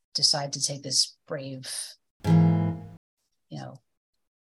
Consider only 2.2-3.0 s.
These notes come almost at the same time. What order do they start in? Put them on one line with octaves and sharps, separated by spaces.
G#2 E3 A#3